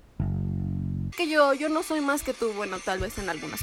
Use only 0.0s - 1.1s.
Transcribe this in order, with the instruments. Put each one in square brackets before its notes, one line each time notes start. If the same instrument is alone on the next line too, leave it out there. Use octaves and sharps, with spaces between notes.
[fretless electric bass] F#1